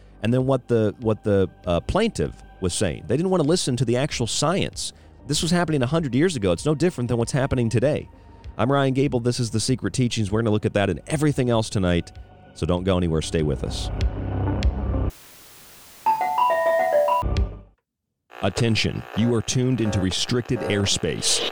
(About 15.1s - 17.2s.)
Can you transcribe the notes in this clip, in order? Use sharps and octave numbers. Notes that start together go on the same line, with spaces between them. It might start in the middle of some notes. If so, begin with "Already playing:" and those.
A5
F#5
B5
E5
E5
F#5
D5
B5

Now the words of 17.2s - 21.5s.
Attention, you are tuned into restricted airspace.